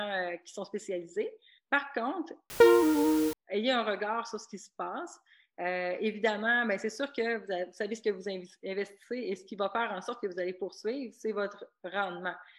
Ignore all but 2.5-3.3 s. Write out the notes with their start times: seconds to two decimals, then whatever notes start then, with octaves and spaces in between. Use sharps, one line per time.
2.60 F4 A#4
2.82 D#4
2.95 D4
3.04 D#4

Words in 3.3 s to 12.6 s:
ayez un regard sur ce qui se passe. Euh, évidemment, ben, c'est sûr que vous, savez ce que vous investissez et ce qui va faire en sorte que vous allez poursuivre, c'est votre rendement.